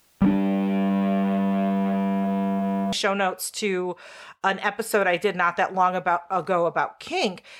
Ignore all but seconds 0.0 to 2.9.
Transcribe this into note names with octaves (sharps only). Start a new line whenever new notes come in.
G3 A3 D4